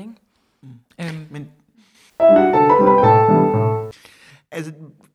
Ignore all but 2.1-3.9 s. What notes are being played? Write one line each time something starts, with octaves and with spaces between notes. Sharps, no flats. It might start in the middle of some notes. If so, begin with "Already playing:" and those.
E4 E5
G3 D4
F#4 F#5
D3 A4 A5
B4 B5
G3 C4
B4 B5
G5
A2 A4 A5
E3 G3 B3 D4
A2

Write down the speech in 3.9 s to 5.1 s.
altså,